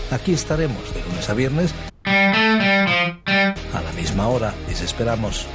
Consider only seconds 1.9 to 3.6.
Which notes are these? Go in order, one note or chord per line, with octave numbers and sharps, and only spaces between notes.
G3
A3
G3
F3
G3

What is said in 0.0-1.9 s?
Aquí estaremos de lunes a viernes